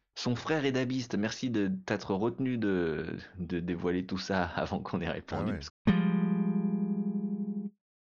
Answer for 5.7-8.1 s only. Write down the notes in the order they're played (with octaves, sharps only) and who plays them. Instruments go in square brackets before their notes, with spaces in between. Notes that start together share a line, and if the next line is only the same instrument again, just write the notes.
[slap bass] F3 G3 G#3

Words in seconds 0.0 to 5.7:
son frère est dabiste. Merci de t'être retenu de, de dévoiler tout ça avant qu'on ait ah répondu, parce